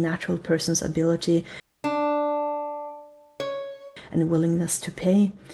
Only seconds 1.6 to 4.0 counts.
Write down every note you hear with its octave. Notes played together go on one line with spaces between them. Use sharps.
D4
C#5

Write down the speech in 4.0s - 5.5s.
and willingness to pay.